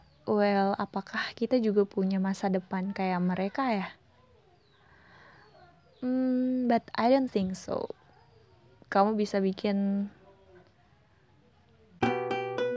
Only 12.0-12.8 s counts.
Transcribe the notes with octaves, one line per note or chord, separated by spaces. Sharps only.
B2 B3 G4
G4
B4